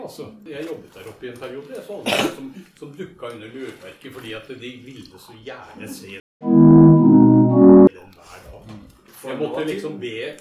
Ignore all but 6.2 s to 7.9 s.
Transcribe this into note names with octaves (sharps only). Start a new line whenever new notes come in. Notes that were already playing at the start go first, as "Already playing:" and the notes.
D#3 G#3 B3 E4
B2 G#3 C4 D#4
G3 A#3 C#4 F#4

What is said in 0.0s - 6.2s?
Altså. Jeg jobbet der oppe i en periode. Jeg så alle som, som dukka under Løvverket fordi at de ville så gjerne se